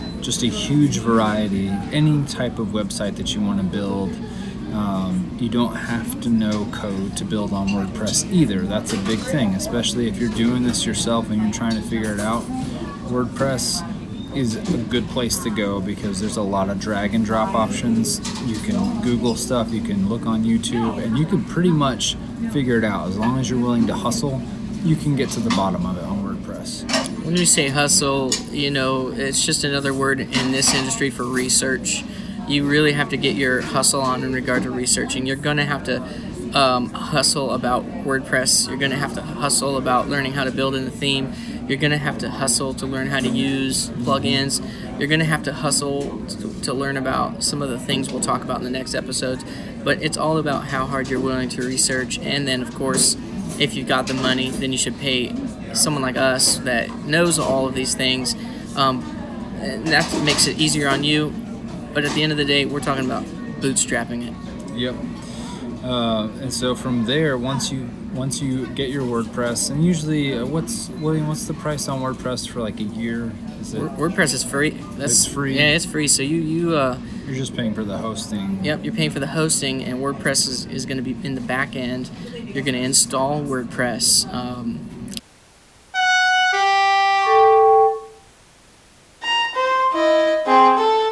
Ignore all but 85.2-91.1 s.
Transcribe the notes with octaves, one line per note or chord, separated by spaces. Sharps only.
F#5
G4
A4 G5 C#6
A#5
C5
E4 D#5
C4 G#4
A4